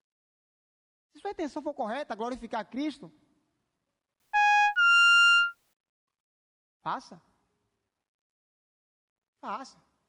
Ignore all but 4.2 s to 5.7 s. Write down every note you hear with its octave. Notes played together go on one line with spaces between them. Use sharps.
G#5
F6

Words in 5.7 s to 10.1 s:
faça. Faça.